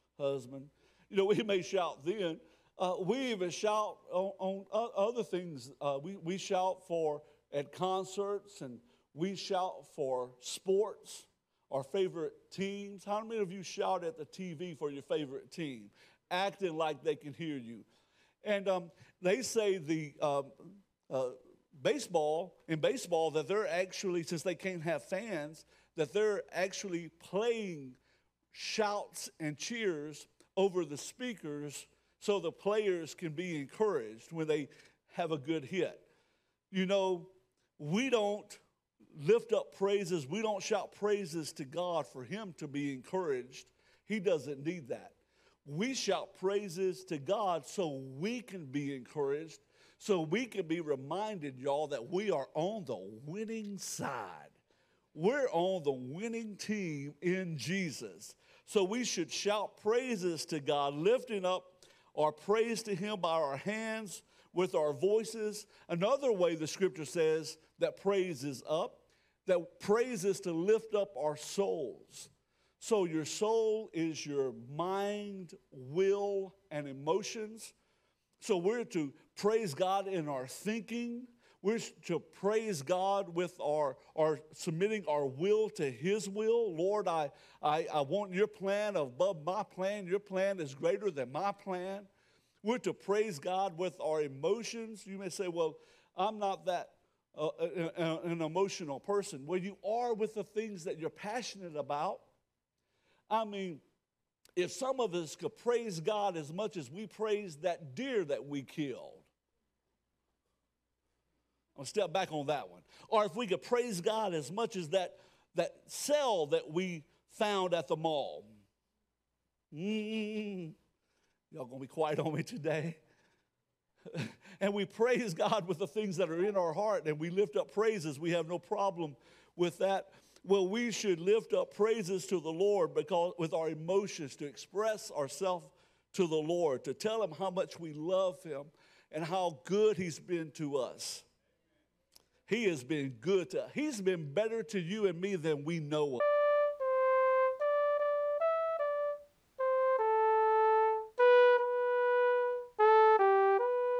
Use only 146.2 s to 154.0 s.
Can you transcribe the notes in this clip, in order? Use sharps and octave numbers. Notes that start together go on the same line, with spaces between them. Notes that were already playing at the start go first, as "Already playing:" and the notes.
Already playing: D5
C5
D5
D5
E5
D5
C5
A4
B4
B4
A4
G4
B4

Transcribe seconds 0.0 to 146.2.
husband. You know, we may shout then. Uh, we even shout on, on other things. Uh, we, we shout for at concerts and we shout for sports, our favorite teams. How many of you shout at the TV for your favorite team, acting like they can hear you? And um, they say the um, uh, baseball, in baseball, that they're actually, since they can't have fans, that they're actually playing shouts and cheers over the speakers so the players can be encouraged when they have a good hit. You know, we don't lift up praises, we don't shout praises to God for Him to be encouraged. He doesn't need that. We shout praises to God so we can be encouraged, so we can be reminded, y'all, that we are on the winning side. We're on the winning team in Jesus. So we should shout praises to God, lifting up our praise to Him by our hands, with our voices. Another way the scripture says that praise is up, that praise is to lift up our souls. So your soul is your mind, will, and emotions. So we're to praise God in our thinking, we're to praise God with our, our submitting our will to His will. Lord, I, I, I want your plan above my plan. Your plan is greater than my plan. We're to praise God with our emotions. You may say, well, I'm not that uh, uh, an emotional person. Well, you are with the things that you're passionate about. I mean, if some of us could praise God as much as we praise that deer that we killed, I'll step back on that one. Or if we could praise God as much as that, that cell that we found at the mall. Mm, y'all gonna be quiet on me today? and we praise God with the things that are in our heart and we lift up praises. We have no problem with that. Well, we should lift up praises to the Lord because with our emotions to express ourselves to the Lord, to tell him how much we love him and how good he's been to us. He has been good to He's been better to you and me than we know